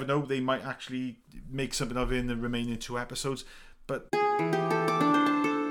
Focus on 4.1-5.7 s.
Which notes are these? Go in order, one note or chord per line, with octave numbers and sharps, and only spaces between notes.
G#4
E3
G4
A4
D6
D4
C5
A5
A4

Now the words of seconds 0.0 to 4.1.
know, they might actually make something of it in the remaining two episodes. But